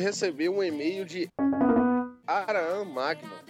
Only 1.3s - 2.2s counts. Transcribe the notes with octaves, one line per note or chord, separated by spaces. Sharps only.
C#4
C#4
B3
A#3
B3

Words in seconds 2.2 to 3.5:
Araan Magma.